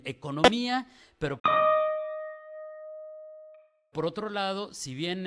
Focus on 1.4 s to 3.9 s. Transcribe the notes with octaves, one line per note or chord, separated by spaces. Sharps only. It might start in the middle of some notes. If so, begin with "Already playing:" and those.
D#5 D6 D#6